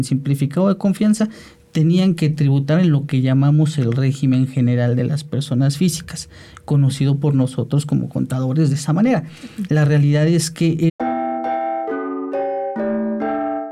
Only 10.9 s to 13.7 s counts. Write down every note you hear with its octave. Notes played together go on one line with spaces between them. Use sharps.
B3 E4 B4 E5 G5
E4 B4 E5 G5
C#4 F#4 A4
G4 C#5 G5
A3 E4 G4 D5
D4 A4 E5 G5